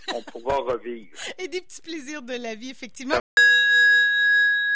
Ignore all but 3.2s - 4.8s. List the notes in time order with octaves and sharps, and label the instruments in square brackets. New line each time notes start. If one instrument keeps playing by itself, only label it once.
[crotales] G#6